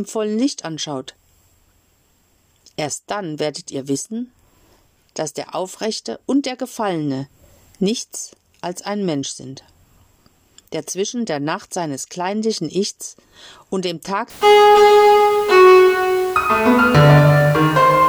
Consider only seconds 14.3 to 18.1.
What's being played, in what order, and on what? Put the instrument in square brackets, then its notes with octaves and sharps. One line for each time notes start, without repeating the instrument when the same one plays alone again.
[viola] G#4
G#4
F#4
[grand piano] D#6
A3
B3
F6
D3
D5
D#3
C5
C6